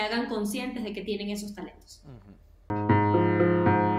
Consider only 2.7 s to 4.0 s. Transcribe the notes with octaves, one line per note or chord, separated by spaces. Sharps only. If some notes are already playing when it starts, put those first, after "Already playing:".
Already playing: G#2
G#2
F3
F3
G#2